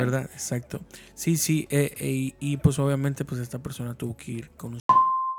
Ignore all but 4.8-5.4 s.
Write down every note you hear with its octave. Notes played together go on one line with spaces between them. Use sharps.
C6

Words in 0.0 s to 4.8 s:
Es verdad, exacto. Sí, sí, eh, eh, y pues obviamente pues esta persona tuvo que ir con un